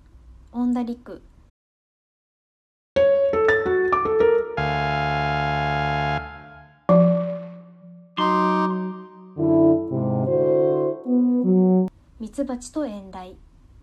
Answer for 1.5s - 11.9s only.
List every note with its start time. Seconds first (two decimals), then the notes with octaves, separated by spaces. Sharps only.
2.96 C#5
3.33 A4
3.48 A6
3.66 F#4
3.93 D6
4.05 A4
4.20 A#4
4.57 D2 F5 G#5
6.89 F3
8.18 F#3 D#4 C6 D6
9.38 F#2 D3 E4
9.91 G#2 C3
10.28 D3 E4 F#4 C5
11.06 B3
11.44 F#3